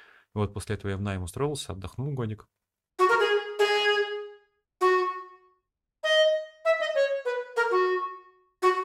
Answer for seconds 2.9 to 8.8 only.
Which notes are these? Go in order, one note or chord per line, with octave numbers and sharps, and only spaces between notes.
F#4
A#4
G#4
G#4
F#4
D#5
E5
D#5
C#5
B4
A#4
F#4
F#4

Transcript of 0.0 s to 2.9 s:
Вот после этого я в найм устроился, отдохнул годик.